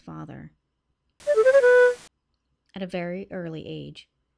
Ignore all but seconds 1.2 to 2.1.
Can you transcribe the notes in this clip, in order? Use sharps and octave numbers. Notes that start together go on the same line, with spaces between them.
D5
A4
C5
C#5
B4